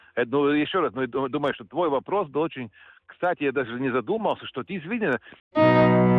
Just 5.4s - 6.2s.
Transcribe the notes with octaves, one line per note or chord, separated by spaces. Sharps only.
B2 F#3 D#4